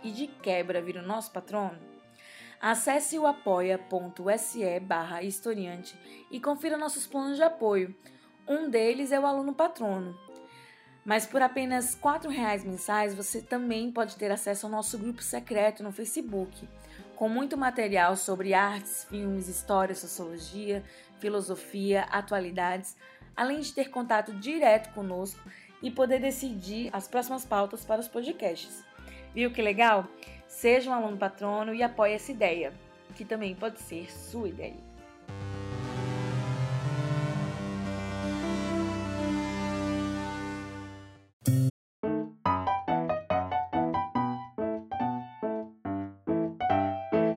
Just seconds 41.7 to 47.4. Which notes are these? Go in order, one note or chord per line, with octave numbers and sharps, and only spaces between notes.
D#3 A3
F#2 B5 D#6
G5 B5
E3 B3 E4 F#5 A5
D#5
F#2 D#5 F#5
F#5 A5
E3 B3 E4 F#5 A5
G5 B5
B2 G5 B5
A3 E4
G5
B2 F#5 A5
A3 E4
G2
E3 A3 E4
F#5
G2 E5 G5
E3 A3 E4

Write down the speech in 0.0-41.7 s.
e de quebra vir o nosso patrono? Acesse o apoia.se barra historiante e confira nossos planos de apoio. Um deles é o aluno patrono. Mas por apenas R$ reais mensais você também pode ter acesso ao nosso grupo secreto no Facebook, com muito material sobre artes, filmes, história, sociologia, filosofia, atualidades, além de ter contato direto conosco e poder decidir as próximas pautas para os podcasts. Viu que legal? Seja um aluno patrono e apoie essa ideia, que também pode ser sua ideia.